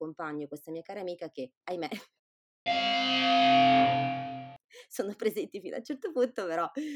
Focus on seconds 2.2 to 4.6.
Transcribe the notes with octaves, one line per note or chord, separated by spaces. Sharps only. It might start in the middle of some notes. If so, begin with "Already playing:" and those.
C3 F5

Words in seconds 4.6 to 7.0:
sono presenti fino a un certo punto, però